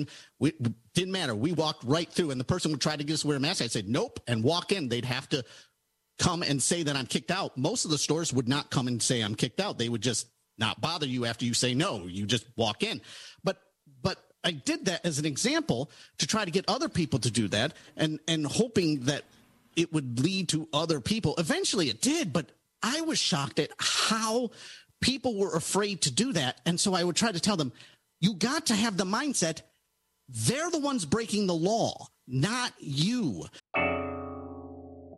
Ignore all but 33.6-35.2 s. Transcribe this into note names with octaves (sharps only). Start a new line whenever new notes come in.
F2 C#3 D4 F#4 D5 E5